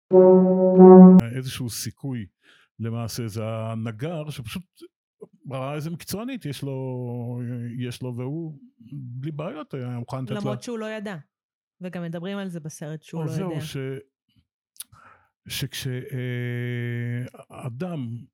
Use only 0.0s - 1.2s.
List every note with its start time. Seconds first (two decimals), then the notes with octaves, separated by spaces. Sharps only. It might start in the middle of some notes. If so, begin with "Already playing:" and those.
0.12 F#3
0.77 F#3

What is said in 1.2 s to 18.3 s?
איזשהו סיכוי למעשה, זה הנגר שפשוט ראה איזה מקצוענית יש לו, יש לו והוא בלי בעיות היה מוכן לתת לה. למרות שהוא לא ידע. וגם מדברים על זה בסרט שהוא לא יודע. זהו, ש... שכשאדם